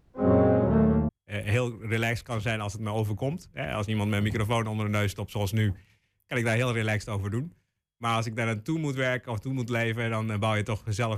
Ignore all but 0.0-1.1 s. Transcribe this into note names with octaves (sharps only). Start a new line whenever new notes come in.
F#2 A#2 F#3 G#3 C4 C#4
D#2 A3 A#3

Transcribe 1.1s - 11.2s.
heel relaxed kan zijn als het me overkomt. Als iemand met een microfoon onder de neus stopt, zoals nu, kan ik daar heel relaxed over doen. Maar als ik daar naartoe moet werken of toe moet leven, dan uh, bouw je toch zelf